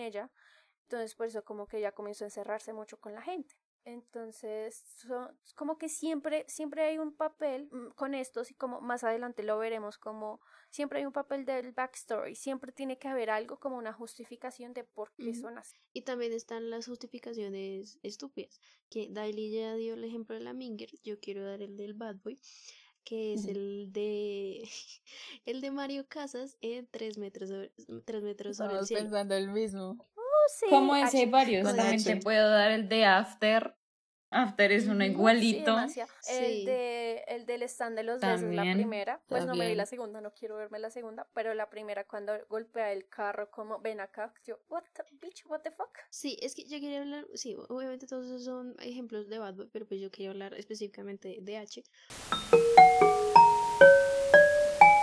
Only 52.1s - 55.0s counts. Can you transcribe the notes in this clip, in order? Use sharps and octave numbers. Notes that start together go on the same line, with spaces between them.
E6
A#4
F#5
G#4
A#5
C#5
D5
G#5